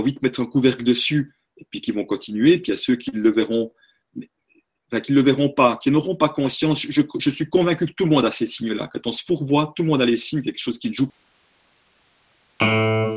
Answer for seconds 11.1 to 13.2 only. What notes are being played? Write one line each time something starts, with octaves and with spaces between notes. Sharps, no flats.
A2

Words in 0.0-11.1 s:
vite mettre un couvercle dessus et puis qui vont continuer. Puis il y a ceux qui le verront qui ne le verront pas, qui n'auront pas conscience. Je, suis convaincu que tout le monde a ces signes-là. Quand on se fourvoie, tout le monde a les signes, quelque chose qui ne joue